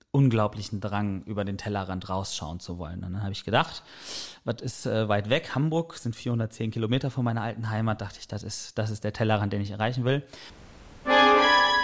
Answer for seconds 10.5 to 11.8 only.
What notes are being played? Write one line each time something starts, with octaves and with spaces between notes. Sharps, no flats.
C4 D4 G#4 D5
B5 G#6